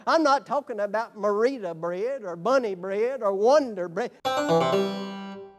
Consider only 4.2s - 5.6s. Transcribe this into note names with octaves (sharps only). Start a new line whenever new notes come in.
C4
D4
E3
C3
G3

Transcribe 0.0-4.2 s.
I'm not talking about Merita bread or bunny bread or Wonder bread.